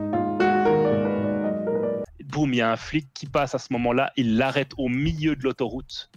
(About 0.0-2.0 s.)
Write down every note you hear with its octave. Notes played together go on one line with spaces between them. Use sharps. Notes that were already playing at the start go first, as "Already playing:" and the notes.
Already playing: G#2 D#4
G#2 F4
G#3 F#4
D#3 A#4
D5
G#2
B4
G#2
D5
F#3 D#5
A#2 A#4
B4
D5